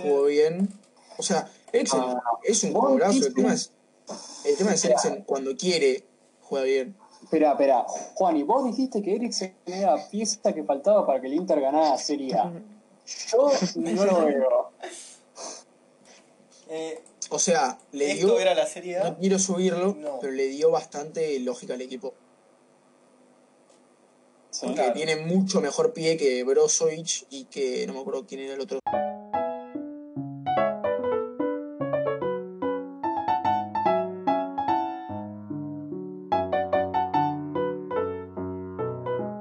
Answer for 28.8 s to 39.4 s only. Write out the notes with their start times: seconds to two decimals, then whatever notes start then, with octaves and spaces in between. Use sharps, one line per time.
28.87 G#5
28.92 G#3 D5 F#5
29.33 B3 E5 G#5
29.75 D4
30.16 C#3
30.46 F#5
30.57 G#3 C#5 E5
30.84 B4 D5
30.99 B3
31.04 B4
31.12 A4
31.39 D4 B4
31.80 C#3 C#5
31.93 D5
32.06 A4 C#5
32.21 F#3 B4
32.62 C#4 B4
33.03 E4 A5
33.17 G#5
33.28 F#5 A5
33.44 G#2 F#5 A5
33.75 A5
33.85 F#3 E5 G#5
34.27 C#4 E5 G#5
34.58 G#5
34.68 E4 F#5 A5
35.09 G#2
35.50 D3
35.92 F#3
36.32 F#2 E5 G#5
36.52 D5 F#5
36.73 F#2 D5 F#5
36.94 F#5 A5
37.14 D3 F#5 A5
37.55 F#3 B4
37.91 B4
37.96 F#2 A4
38.37 F#2
38.79 B2 A4
39.06 B4
39.19 G#3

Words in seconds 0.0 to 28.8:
jugó bien. O sea, Eriksen Ah, es un jugadorazo. El tema es, el tema es Eriksen cuando quiere juega bien. Espera, espera. Juan, y vos dijiste que Eriksen era pieza que faltaba para que el Inter ganara la Serie A. Yo no lo veo. Eh, O sea, le esto dio. era la Serie A. No quiero subirlo, No. pero le dio bastante lógica al equipo. Sí. Porque Claro. tiene mucho mejor pie que Brozovic y que no me acuerdo quién era el otro